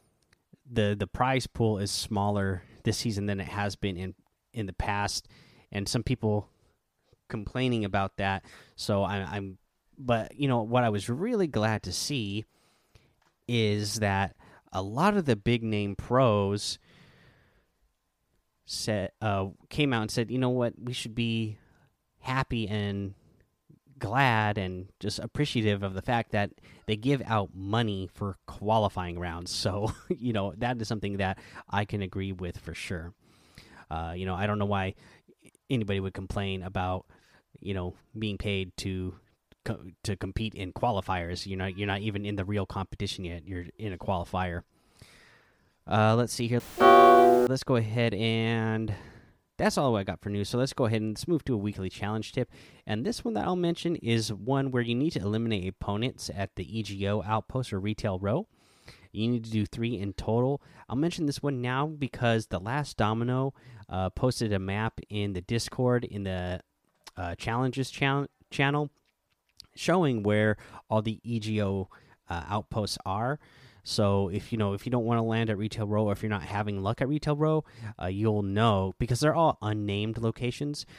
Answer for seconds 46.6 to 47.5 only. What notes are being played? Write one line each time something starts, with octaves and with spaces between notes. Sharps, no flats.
B2 F4 G4 C#5